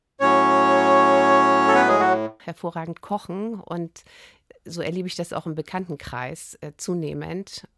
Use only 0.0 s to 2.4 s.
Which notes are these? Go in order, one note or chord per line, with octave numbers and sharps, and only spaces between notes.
A2 F#3 C#4 C#5
A4
B3 B4
G#3 G#4
F#3 F#4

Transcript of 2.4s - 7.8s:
hervorragend kochen und so erlebe ich das auch im Bekanntenkreis äh, zunehmend